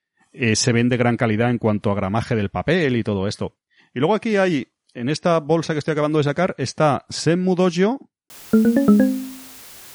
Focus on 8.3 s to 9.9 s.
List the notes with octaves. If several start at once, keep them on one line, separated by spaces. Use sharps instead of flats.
A3
A#3
C#4
G#3
C4